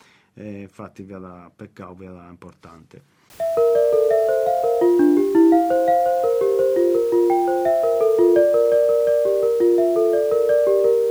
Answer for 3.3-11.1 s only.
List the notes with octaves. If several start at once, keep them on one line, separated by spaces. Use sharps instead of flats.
E5
A#4
D5
A4
E5
C5
F5
A#4
F4
D4
G4
E4
F5
C5
F5
C5
A#4
G4
C5
F4
A#4
F4
G5
C5
E5
A#4
A4
F4
D5
A#4
D5
A#4
D5
G4
A#4
F4
E5
A4
D5
A#4
D5
G4
A#4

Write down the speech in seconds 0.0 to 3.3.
E infatti via peccato via importante.